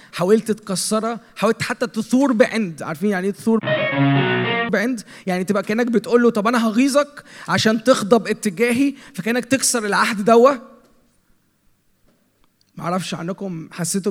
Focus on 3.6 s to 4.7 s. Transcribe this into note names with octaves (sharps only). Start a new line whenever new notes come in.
C2 D#5
C#5
C#3
B1 F#3
A#3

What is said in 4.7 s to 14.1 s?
بعند؟ يعني تبقى كأنك بتقول له طب أنا هغيظك عشان تغضب اتجاهي فكأنك تكسر العهد دوا معرفش عنكم حسيتوا